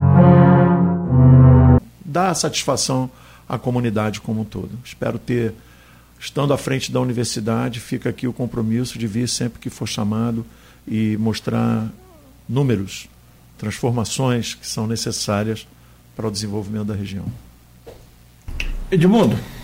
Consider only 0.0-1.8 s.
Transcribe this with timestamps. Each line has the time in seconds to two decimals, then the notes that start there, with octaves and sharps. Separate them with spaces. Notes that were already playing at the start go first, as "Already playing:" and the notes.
Already playing: F#2 C#3
0.14 F3
1.05 E2 C3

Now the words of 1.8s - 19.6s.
dar satisfação à comunidade como um todo. Espero ter, estando à frente da universidade, fica aqui o compromisso de vir sempre que for chamado e mostrar números, transformações que são necessárias para o desenvolvimento da região. Edmundo,